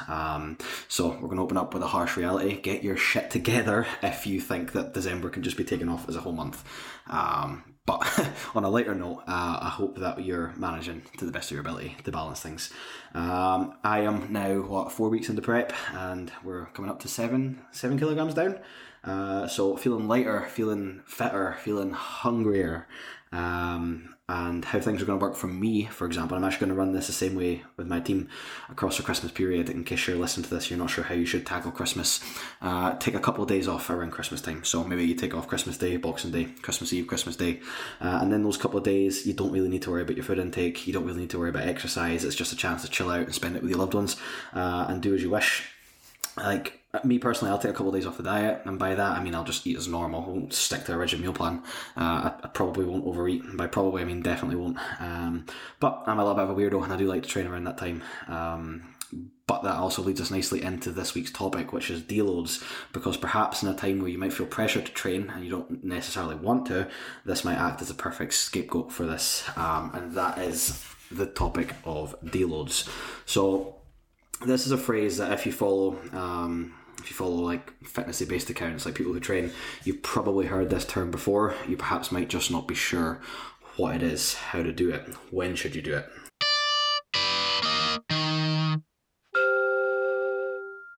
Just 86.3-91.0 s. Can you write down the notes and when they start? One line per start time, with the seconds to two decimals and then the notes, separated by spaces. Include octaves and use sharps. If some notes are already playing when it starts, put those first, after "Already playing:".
86.42 D5
87.15 B4 D5
87.63 A#3 D#5
88.11 D#3
89.35 G4 C5 F6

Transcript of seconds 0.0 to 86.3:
Um, so we're going to open up with a harsh reality. Get your shit together if you think that December can just be taken off as a whole month. Um, but on a lighter note, uh, I hope that you're managing to the best of your ability to balance things. Um, I am now what four weeks into prep, and we're coming up to seven seven kilograms down. Uh, so feeling lighter, feeling fitter, feeling hungrier, um, and how things are going to work for me, for example. I'm actually going to run this the same way with my team across the Christmas period. In case you're listening to this, you're not sure how you should tackle Christmas. Uh, take a couple of days off around Christmas time. So maybe you take off Christmas Day, Boxing Day, Christmas Eve, Christmas Day, uh, and then those couple of days, you don't really need to worry about your food intake. You don't really need to worry about exercise. It's just a chance to chill out and spend it with your loved ones uh, and do as you wish like me personally, I'll take a couple of days off the diet, and by that I mean I'll just eat as normal. I won't stick to a rigid meal plan. Uh, I, I, probably won't overeat, and by probably I mean definitely won't. Um, but I'm a little bit of a weirdo, and I do like to train around that time. Um, but that also leads us nicely into this week's topic, which is deloads, because perhaps in a time where you might feel pressure to train and you don't necessarily want to, this might act as a perfect scapegoat for this, um, and that is the topic of deloads. So this is a phrase that if you follow um, if you follow like fitnessy based accounts like people who train you've probably heard this term before. You perhaps might just not be sure what it is how to do it when should you do it